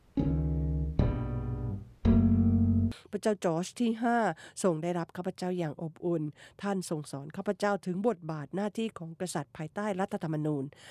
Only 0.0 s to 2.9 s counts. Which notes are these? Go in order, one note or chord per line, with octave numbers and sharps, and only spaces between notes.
C#2 D#3 C#4
A#1 G2 B2 G3
F#1 F#2 A3 A#3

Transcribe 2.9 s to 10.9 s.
พระเจ้าจอร์จที่ 5 ทรงได้รับข้าพเจ้าอย่างอบอุ่น ท่านทรงสอนข้าพเจ้าถึงบทบาทหน้าที่ของกษัตริย์ภายใต้รัฐธรรมนูญ